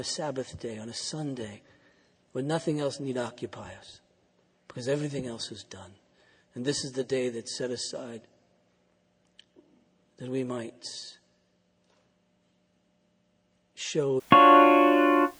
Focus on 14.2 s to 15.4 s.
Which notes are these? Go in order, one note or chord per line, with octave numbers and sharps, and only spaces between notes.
D4 F4 F#4 C#5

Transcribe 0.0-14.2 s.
Sabbath day, on a Sunday, when nothing else need occupy us, because everything else is done. And this is the day that's set aside that we might show